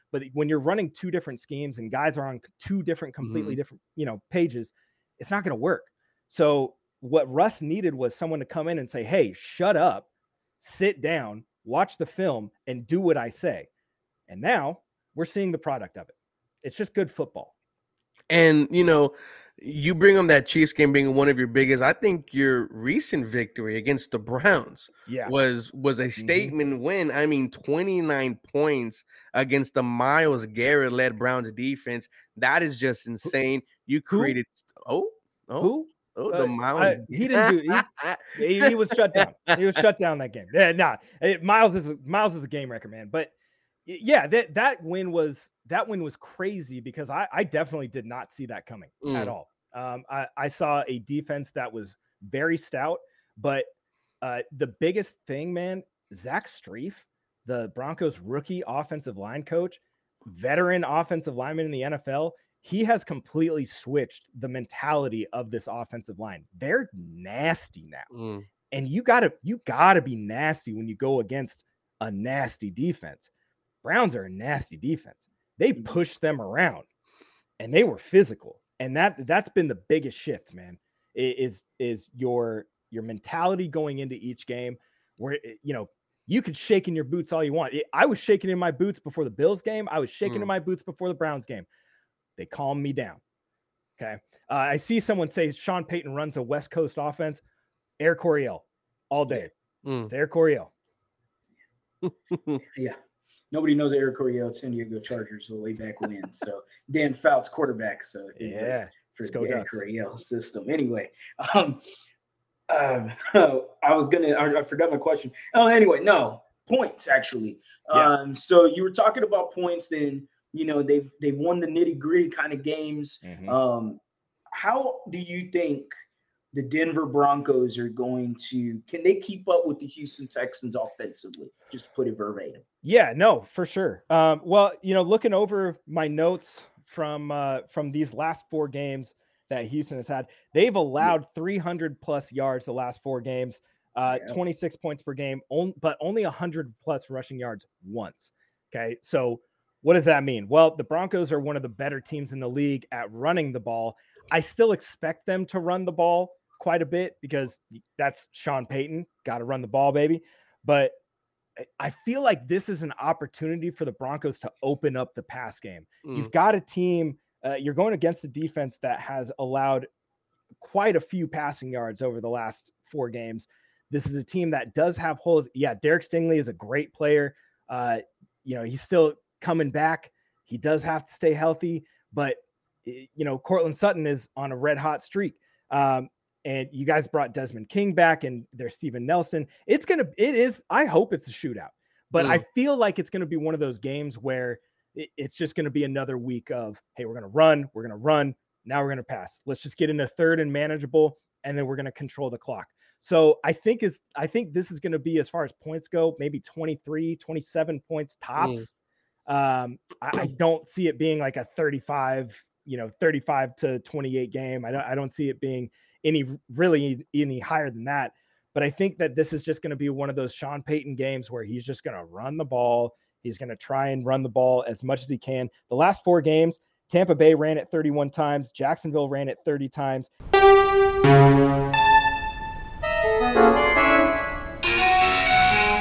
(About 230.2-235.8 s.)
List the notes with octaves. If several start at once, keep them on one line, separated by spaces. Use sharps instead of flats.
G4
C#3
A5
D#5 E5 A#5
A4
B3 D#6
A#3 C#4 F4 F#4 G#4 A4
D5 C6
C#4 D4 E4 E5 G#5 C#6
F4 A#4
F#4
C#4 E5
B1 F#5
G#3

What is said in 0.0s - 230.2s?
But when you're running two different schemes and guys are on two different, completely mm-hmm. different, you know, pages, it's not going to work. So what Russ needed was someone to come in and say, Hey, shut up, sit down, watch the film, and do what I say. And now we're seeing the product of it. It's just good football. And, you know, you bring them that Chiefs game being one of your biggest. I think your recent victory against the Browns yeah. was was a mm-hmm. statement mm-hmm. win. I mean, 29 points against the Myles Garrett led Browns defense. That is just insane. You created Who? oh oh Who? Oh, the uh, he didn't do. He, he, he, was shut down. He was shut down that game. Yeah, nah. It, Myles is a, Myles is a game record, man. But yeah, that that win was that win was crazy because I I definitely did not see that coming mm. at all. Um, I I saw a defense that was very stout, but uh, the biggest thing, man, Zach Strief, the Broncos rookie offensive line coach, veteran offensive lineman in the NFL he has completely switched the mentality of this offensive line. They're nasty now. Mm. And you gotta you gotta be nasty when you go against a nasty defense. Browns are a nasty defense. They mm. push them around and they were physical. And that that's been the biggest shift, man. Is is your your mentality going into each game where you know you could shake in your boots all you want. I was shaking in my boots before the Bills game. I was shaking mm. in my boots before the Browns game. They calm me down. Okay. Uh, I see someone say Sean Payton runs a West Coast offense. Air Coryell all day. Mm. It's Air Coryell. yeah. Nobody knows Air Coryell San Diego Chargers so way back when. So Dan Fouts quarterback. So yeah, for the Air Coryell system. Anyway, um, um, I was gonna. I, I, forgot my question. Oh, anyway, no points actually. Yeah. Um, so you were talking about points. Then you know they've they've won the nitty gritty kind of games. Mm-hmm. Um, how do you think the Denver Broncos are going to? Can they keep up with the Houston Texans offensively? Just to put it verbatim. Yeah, no, for sure. Um, well, you know, looking over my notes from uh, from these last four games that Houston has had, they've allowed 300 plus yards the last four games, uh, yeah. 26 points per game, on, but only 100 plus rushing yards once. Okay, so what does that mean? Well, the Broncos are one of the better teams in the league at running the ball. I still expect them to run the ball quite a bit because that's Sean Payton. Got to run the ball, baby. But I feel like this is an opportunity for the Broncos to open up the pass game. Mm. You've got a team uh, you're going against a defense that has allowed quite a few passing yards over the last four games. This is a team that does have holes. Yeah, Derek Stingley is a great player. Uh, you know, he's still coming back. He does have to stay healthy, but you know, Courtland Sutton is on a red hot streak. Um, and you guys brought Desmond King back, and there's Steven Nelson. It's gonna, it is. I hope it's a shootout, but mm. I feel like it's gonna be one of those games where it's just gonna be another week of, hey, we're gonna run, we're gonna run, now we're gonna pass. Let's just get into third and manageable, and then we're gonna control the clock. So I think is I think this is going to be as far as points go, maybe 23, 27 points tops. Mm. Um, I, I, don't see it being like a 35, you know, 35 to 28 game. I don't I don't see it being any really any higher than that. But I think that this is just going to be one of those Sean Payton games where he's just going to run the ball. He's going to try and run the ball as much as he can. The last four games, Tampa Bay ran it 31 times, Jacksonville ran it 30 times,